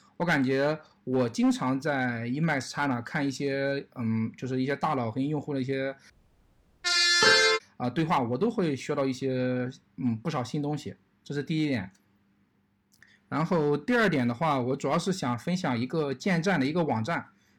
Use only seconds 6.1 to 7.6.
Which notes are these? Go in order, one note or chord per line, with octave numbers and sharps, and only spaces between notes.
F4
A4 C5 G6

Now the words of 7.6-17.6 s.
啊对话，我都会学到一些嗯不少新东西。这是第一点。然后第二点的话，我主要是想分享一个建站的一个网站，